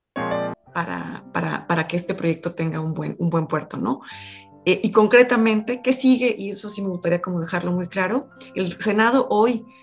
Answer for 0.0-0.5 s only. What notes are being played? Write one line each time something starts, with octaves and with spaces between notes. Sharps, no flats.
A#2 F3 G#3 C4 C#5
D5